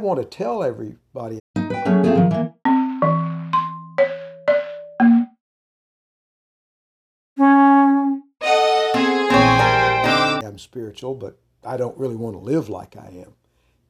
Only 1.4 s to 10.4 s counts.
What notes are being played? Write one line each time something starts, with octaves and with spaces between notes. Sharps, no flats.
D#4
B4 G5
F#3 A3 C#4 G#4
A3 C4 F4 G#4 A4
D#3 F3
E3 A#3
C4
E3
C6
C#5
D5
A#3
C#4
A4 D#5 F#5
C4 G#4 C5
A#1 E3 C4 C5 C#5 G5 G#5
G3 A#4
D3 C4 D#4 D6 E6